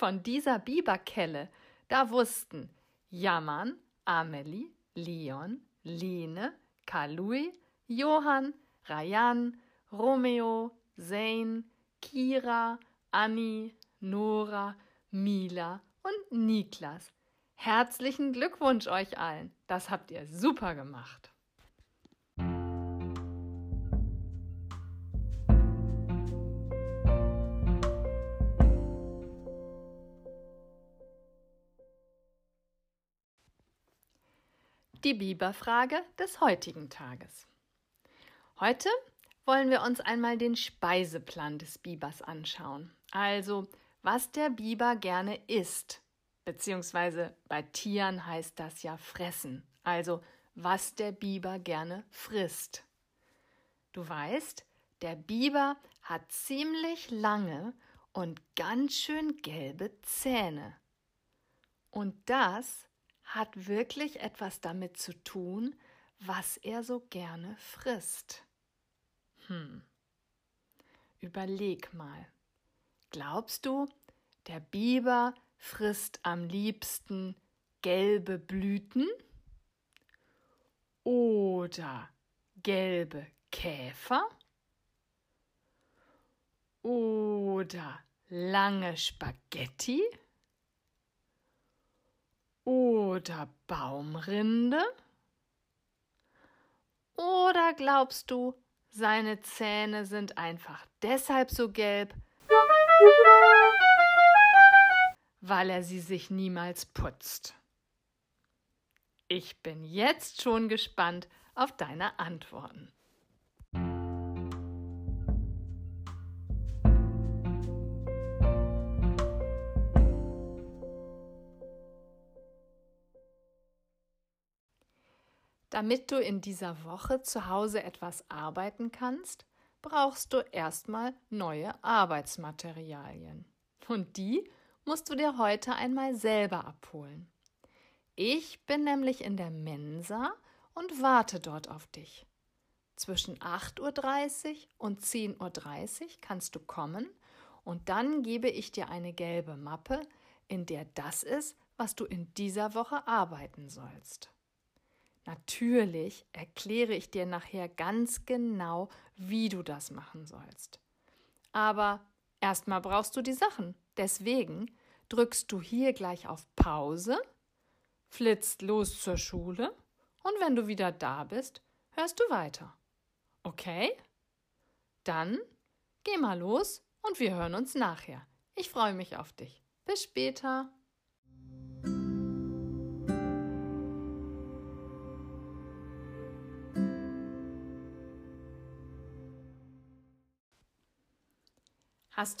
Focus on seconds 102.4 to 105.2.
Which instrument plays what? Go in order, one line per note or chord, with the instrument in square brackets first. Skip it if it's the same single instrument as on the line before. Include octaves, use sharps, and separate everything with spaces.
[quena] A4 [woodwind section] D5
[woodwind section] D#5
E5
[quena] G#4
[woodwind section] D5
[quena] A#4
[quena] A4 [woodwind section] E5
[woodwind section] F5
G#5
G5
F#5
F5
F5
G#5
G5
G5
F#5